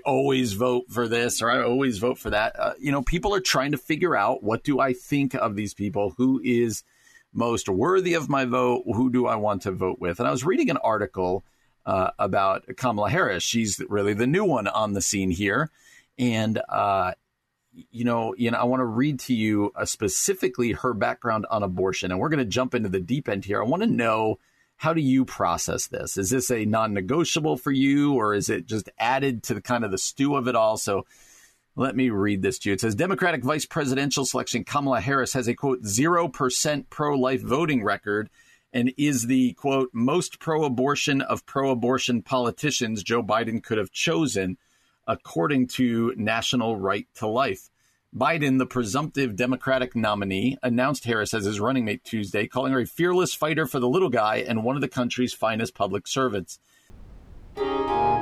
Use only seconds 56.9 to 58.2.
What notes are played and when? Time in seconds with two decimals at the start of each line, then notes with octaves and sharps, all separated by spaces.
57.57 C#4 D#4 G4 G#4
57.88 D2 A#2 F4 G4 G#5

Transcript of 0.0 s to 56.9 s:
always vote for this or I always vote for that, uh, you know, people are trying to figure out what do I think of these people? Who is most worthy of my vote? Who do I want to vote with? And I was reading an article uh, about Kamala Harris. She's really the new one on the scene here. And, uh, you know, you know, I want to read to you uh, specifically her background on abortion, and we're going to jump into the deep end here. I want to know how do you process this? Is this a non-negotiable for you, or is it just added to the kind of the stew of it all? So, let me read this to you. It says Democratic vice presidential selection Kamala Harris has a quote zero percent pro-life voting record and is the quote most pro-abortion of pro-abortion politicians Joe Biden could have chosen according to National Right to Life. Biden, the presumptive Democratic nominee, announced Harris as his running mate Tuesday, calling her a fearless fighter for the little guy and one of the country's finest public servants.